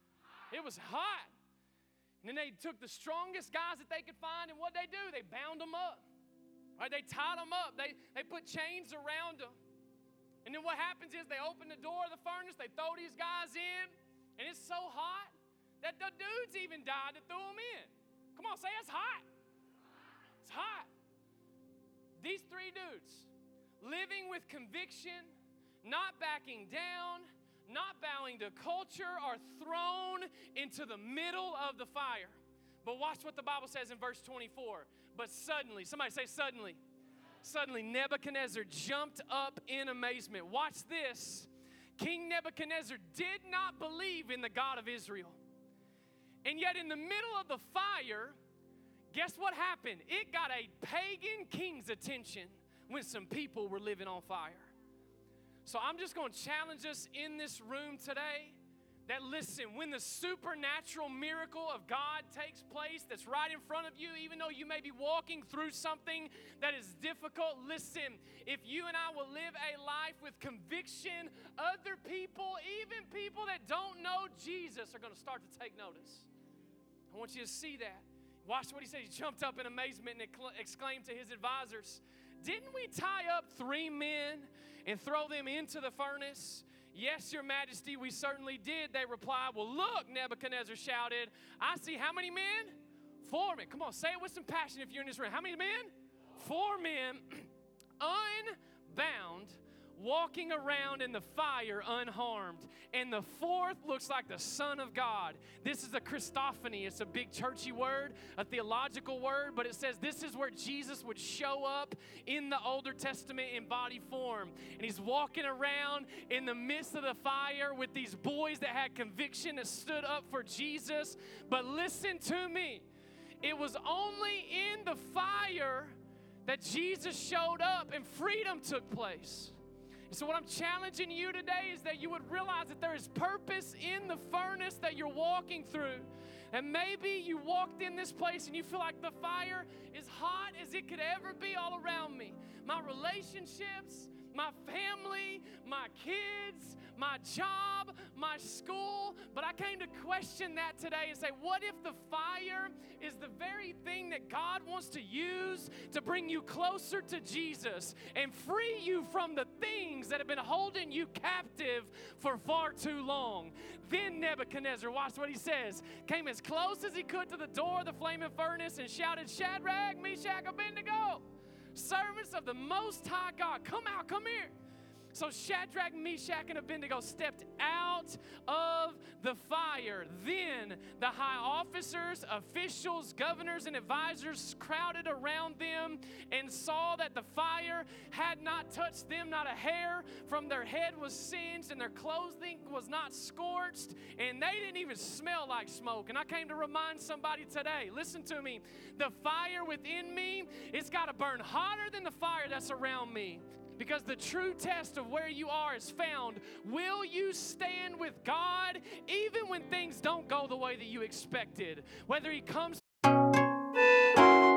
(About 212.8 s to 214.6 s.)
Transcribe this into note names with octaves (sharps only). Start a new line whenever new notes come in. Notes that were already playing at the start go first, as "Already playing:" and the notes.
B2 C#4
C5 C#5
B4 A5
C#4 E4 F#4 A#4 C6